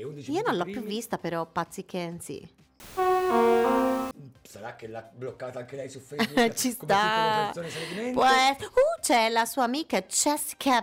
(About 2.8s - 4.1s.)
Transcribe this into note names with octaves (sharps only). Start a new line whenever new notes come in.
F#4
A#3
C4